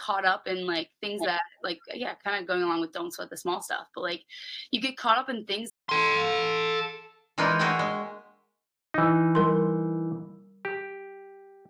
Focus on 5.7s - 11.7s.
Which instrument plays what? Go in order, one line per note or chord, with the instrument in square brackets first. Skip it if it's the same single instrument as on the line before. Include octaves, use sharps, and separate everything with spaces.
[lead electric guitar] A4 C6
[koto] E3 G#3 A#3 D4 D#4 F4
F#4 G#4 A#4 E5 F5 G5
G#3
[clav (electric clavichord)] E3 D#4
[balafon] G3 A#4 C6
[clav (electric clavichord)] G4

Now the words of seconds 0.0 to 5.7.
caught up in like things that like yeah, kind of going along with don't sweat the small stuff, but like you get caught up in things